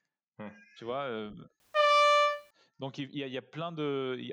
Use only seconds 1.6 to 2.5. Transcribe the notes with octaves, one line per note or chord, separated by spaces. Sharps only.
D5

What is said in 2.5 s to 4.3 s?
donc il y, a plein de.